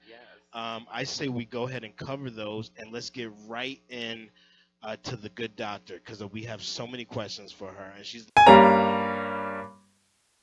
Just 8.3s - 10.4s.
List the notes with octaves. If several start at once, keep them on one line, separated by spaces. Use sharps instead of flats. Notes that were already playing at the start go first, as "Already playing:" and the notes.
G#5
G2 G3 A#3 C#4 A#5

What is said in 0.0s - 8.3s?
Yes. Um, I say we go ahead and cover those, and let's get right in uh, to the good doctor because we have so many questions for her, and she's